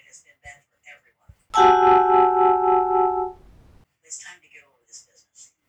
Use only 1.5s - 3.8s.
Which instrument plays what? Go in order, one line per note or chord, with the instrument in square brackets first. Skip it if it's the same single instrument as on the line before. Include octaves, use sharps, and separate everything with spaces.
[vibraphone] F#4 G4 F#5 G#5 A5 E6